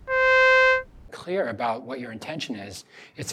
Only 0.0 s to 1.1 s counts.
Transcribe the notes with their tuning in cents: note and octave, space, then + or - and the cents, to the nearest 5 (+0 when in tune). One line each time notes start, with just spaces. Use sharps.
C5 -15